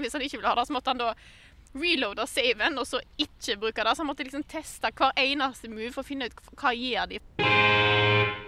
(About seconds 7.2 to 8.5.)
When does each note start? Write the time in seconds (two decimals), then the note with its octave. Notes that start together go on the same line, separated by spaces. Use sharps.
7.39 G#4 C5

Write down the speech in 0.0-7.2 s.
Hvis han ikke ville ha det, så måtte han da reloade saven og så ikke bruke det. Så han måtte liksom teste hver eneste move for å finne ut hva gjør de